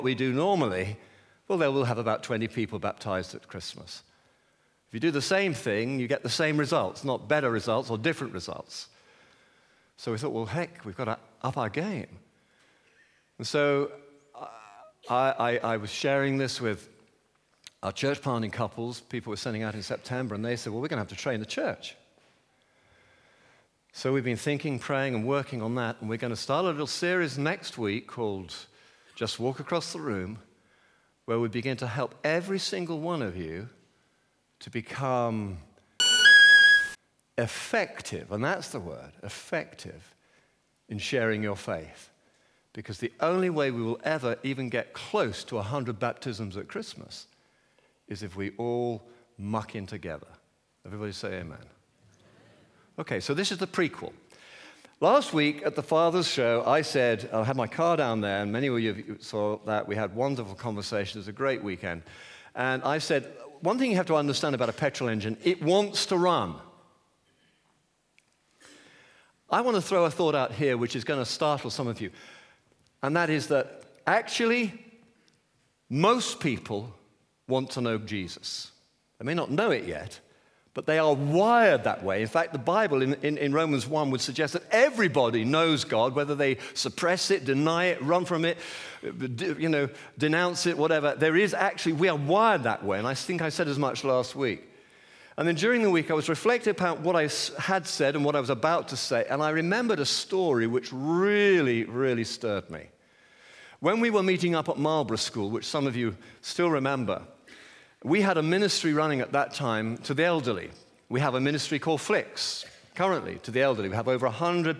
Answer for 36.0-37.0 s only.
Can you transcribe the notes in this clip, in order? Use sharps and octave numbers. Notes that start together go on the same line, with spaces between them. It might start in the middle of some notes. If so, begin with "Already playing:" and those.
Already playing: F#6
G#6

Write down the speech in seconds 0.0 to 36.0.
we do normally, well, then we'll have about 20 people baptized at Christmas. If you do the same thing, you get the same results, not better results or different results. So we thought, well, heck, we've got to up our game. And so uh, I, I, I was sharing this with our church planting couples. People were sending out in September, and they said, well, we're going to have to train the church. So we've been thinking, praying, and working on that. And we're going to start a little series next week called Just Walk Across the Room, where we begin to help every single one of you to become